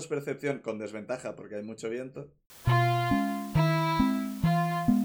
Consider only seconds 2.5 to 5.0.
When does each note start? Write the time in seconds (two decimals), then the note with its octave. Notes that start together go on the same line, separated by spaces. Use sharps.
2.67 B2 F4
3.11 G#3 C#4
3.55 D#3 E4
3.99 G#3 C4
4.43 E3 F4
4.88 G#3 B3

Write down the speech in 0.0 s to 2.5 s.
es percepción con desventaja porque hay mucho viento.